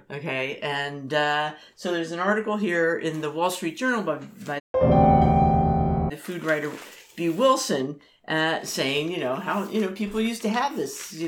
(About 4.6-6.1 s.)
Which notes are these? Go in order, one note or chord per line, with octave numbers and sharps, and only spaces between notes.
C5
E1 D2 C3 D5
G5
F#5
G5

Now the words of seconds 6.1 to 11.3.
the food writer Bee Wilson uh, saying, you know, how, you know, people used to have this, you